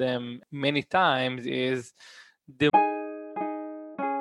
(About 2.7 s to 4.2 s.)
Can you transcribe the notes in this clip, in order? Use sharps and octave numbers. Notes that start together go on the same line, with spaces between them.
D#4 G#4 G#5
D#4 G#4
C#4 G#4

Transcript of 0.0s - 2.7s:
them many times is the